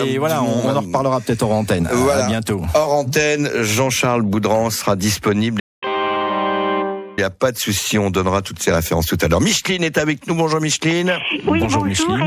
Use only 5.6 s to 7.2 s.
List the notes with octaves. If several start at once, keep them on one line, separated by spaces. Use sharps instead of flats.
D#4 G4 C5
G3